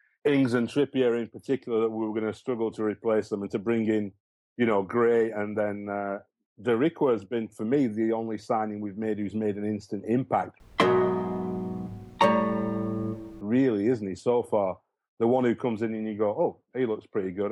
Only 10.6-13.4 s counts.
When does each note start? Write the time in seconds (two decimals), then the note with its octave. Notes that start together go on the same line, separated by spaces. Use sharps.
10.80 G#2 B2 F#3 A#4 E5 C6
12.21 A2 G3 C#5 A#5